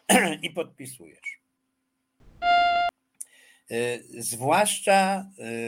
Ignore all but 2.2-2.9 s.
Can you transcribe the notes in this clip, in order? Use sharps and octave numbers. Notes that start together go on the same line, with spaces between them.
F5